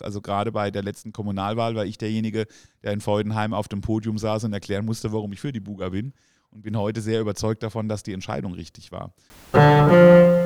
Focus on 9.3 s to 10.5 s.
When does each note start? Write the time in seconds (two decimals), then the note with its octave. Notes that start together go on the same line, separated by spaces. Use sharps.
9.54 D3
9.90 F3